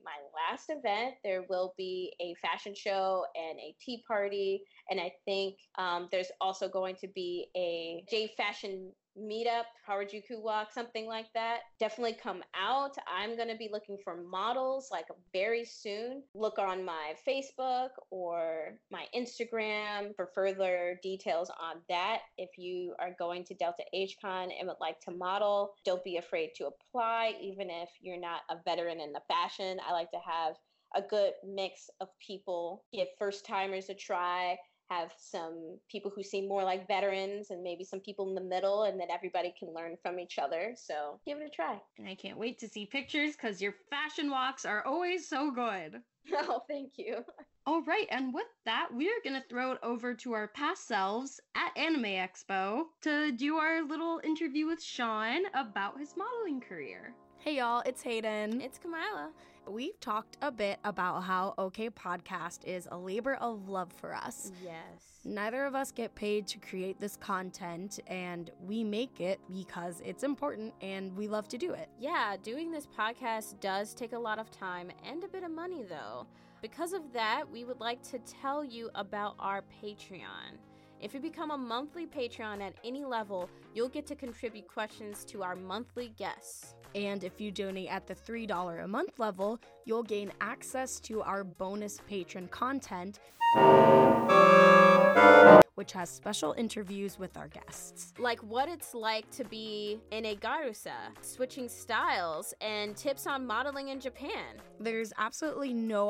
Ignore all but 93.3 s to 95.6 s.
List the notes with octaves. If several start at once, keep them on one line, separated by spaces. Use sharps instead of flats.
A#5
D#2 A2 C3
F3 G3 C#5 D6 E6
G#2 D4 A4 B4 F5
D#3 F3 F#3 G#3 D4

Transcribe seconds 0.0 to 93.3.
my last event. There will be a fashion show and a tea party, and I think um, there's also going to be a J Fashion meetup, Harajuku walk, something like that. Definitely come out. I'm going to be looking for models like very soon. Look on my Facebook or my Instagram for further details on that. If you are going to Delta HCon and would like to model, don't be afraid to apply, even if you're not a veteran in the fashion. I like to have a good mix of people, give first timers a try have some people who seem more like veterans and maybe some people in the middle and then everybody can learn from each other. So give it a try. And i can't wait to see pictures because your fashion walks are always so good. Oh thank you. All right and with that we're going to throw it over to our past selves at anime expo to do our little interview with sean about his modeling career Hey y'all, it's Hayden. It's Kamila. We've talked a bit about how OK Podcast is a labor of love for us. Yes. Neither of us get paid to create this content, and we make it because it's important and we love to do it. Yeah, doing this podcast does take a lot of time and a bit of money, though. Because of that, we would like to tell you about our Patreon. If you become a monthly Patreon at any level, you'll get to contribute questions to our monthly guests. And if you donate at the $3 a month level, you'll gain access to our bonus patron content,